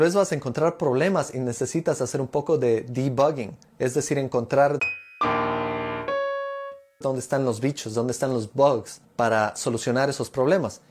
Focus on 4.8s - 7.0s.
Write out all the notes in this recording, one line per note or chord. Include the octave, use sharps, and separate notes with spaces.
D#7
A#1 D#2 D6
C#5